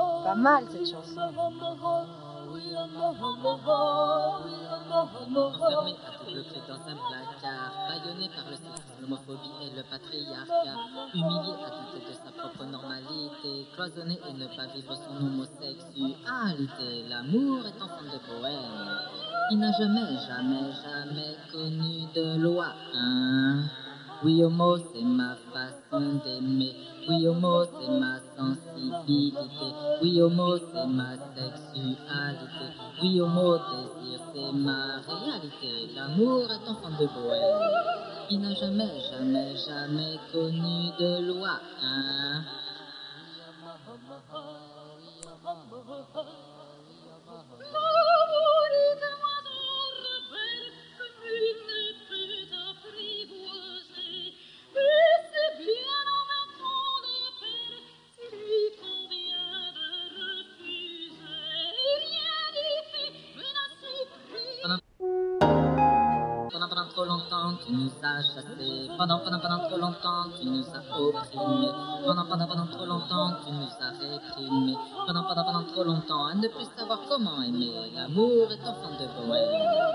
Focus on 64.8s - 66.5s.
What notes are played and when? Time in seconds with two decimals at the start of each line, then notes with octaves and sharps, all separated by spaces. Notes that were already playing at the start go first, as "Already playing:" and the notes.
65.01 F#4
65.41 D#2 C4 D4 G#4 A#4
65.78 G#5
66.13 A#2